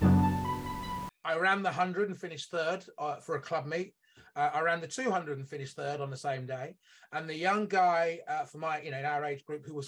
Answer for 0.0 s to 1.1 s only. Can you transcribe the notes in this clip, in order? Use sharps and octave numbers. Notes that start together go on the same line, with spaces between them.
F#2 C#3 F#3 B3 D4 A5
A5
B5
B5
B5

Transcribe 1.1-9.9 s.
I ran the 100 and finished third uh, for a club meet. Uh, I ran the 200 and finished third on the same day. And the young guy uh, for my, you know, in our age group who was